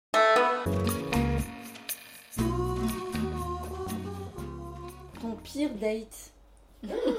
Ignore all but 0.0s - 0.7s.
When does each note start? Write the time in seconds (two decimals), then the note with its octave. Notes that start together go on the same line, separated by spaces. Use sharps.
0.14 A3
0.36 B3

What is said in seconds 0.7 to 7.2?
Ton pire date.